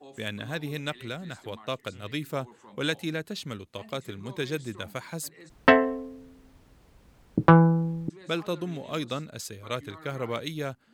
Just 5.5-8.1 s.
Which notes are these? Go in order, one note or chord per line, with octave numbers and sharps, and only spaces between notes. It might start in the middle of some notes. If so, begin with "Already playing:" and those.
C4 A4 E5 F#5
E3